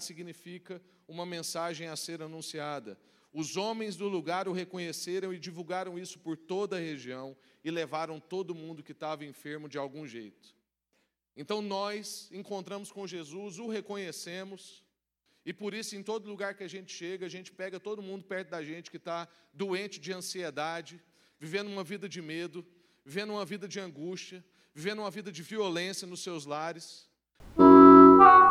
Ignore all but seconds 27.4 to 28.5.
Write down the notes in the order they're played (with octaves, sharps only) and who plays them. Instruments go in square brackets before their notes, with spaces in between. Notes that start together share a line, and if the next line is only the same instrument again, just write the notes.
[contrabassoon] F#2 [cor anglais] E4
[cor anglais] G4
F#4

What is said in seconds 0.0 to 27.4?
significa uma mensagem a ser anunciada. Os homens do lugar o reconheceram e divulgaram isso por toda a região e levaram todo mundo que estava enfermo de algum jeito. Então nós encontramos com Jesus, o reconhecemos, e por isso, em todo lugar que a gente chega, a gente pega todo mundo perto da gente que está doente de ansiedade, vivendo uma vida de medo, vivendo uma vida de angústia, vivendo uma vida de violência nos seus lares,